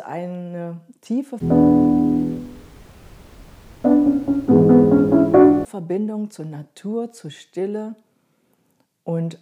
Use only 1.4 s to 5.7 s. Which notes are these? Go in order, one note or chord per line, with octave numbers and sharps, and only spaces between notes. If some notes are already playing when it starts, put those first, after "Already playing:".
Already playing: E2 B2 G#3
B3 D4
B3 D4
C#4
C#4
G#2 E3 G#3 B3
B3
C#4
C#4 E4
D4 F#4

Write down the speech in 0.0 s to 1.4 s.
eine tiefe